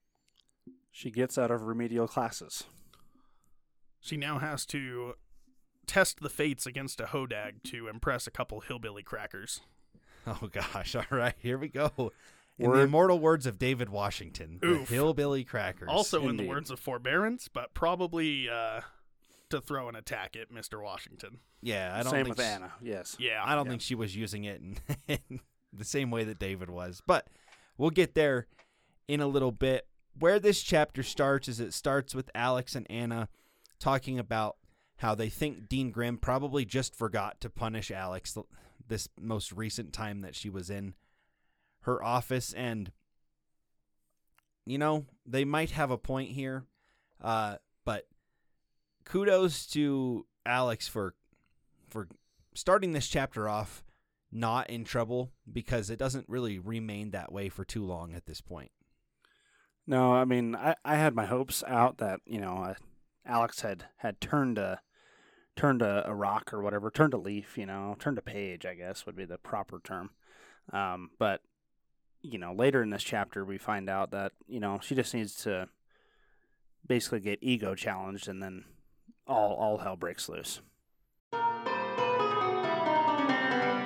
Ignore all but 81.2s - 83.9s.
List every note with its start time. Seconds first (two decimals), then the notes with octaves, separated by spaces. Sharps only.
81.33 A#2 A#4
81.66 G3 C5
81.97 A#2 B4
82.19 G#4
82.31 A#2
82.41 F#4
82.63 G3 E4
82.86 D#4
82.95 A#2
83.08 D4
83.18 C#4
83.29 G3 C4
83.51 B3
83.62 G3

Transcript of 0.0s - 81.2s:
she gets out of remedial classes. She now has to test the fates against a hodag to impress a couple hillbilly crackers. Oh gosh! All right, here we go. In the immortal words of David Washington, the hillbilly crackers. Also, in the words of forbearance, but probably uh, to throw an attack at Mr. Washington. yeah, I don't Same think with s- Anna. Yes. Yeah, I don't Yeah. think she was using it in, in the same way that David was. But we'll get there in a little bit. Where this chapter starts is it starts with Alex and Anna talking about how they think Dean Grimm probably just forgot to punish Alex this most recent time that she was in her office. And, you know, they might have a point here. Uh, but kudos to Alex for for starting this chapter off not in trouble because it doesn't really remain that way for too long at this point. No, I mean, I, I had my hopes out that you know uh, Alex had had turned a turned a, a rock or whatever, turned a leaf, you know, turned a page, I guess would be the proper term. Um, but you know, later in this chapter, we find out that you know she just needs to basically get ego challenged, and then all all hell breaks loose.